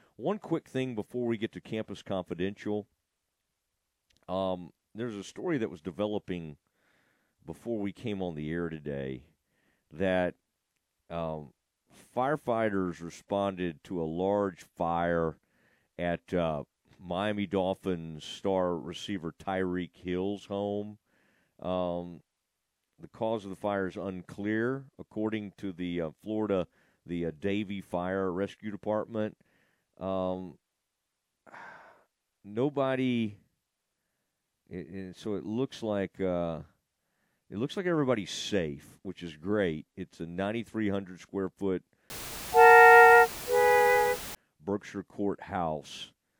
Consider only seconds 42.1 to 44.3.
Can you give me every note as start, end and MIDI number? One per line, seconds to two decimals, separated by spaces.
42.54 43.22 70
42.54 43.22 78
42.54 43.22 81
43.48 44.12 68
43.48 44.12 71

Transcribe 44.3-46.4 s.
Berkshire Court house